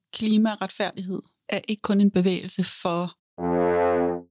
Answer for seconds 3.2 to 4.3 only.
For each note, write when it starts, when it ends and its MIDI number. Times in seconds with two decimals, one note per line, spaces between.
3.39 4.13 41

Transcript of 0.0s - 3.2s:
klimaretfærdighed er ikke kun en bevægelse for